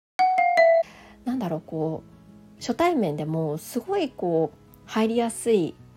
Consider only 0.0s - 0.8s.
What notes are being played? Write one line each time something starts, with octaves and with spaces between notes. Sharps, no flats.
F#5
F5
E5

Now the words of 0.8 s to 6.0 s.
なんだろうこう初対面でもすごいこう入りやすい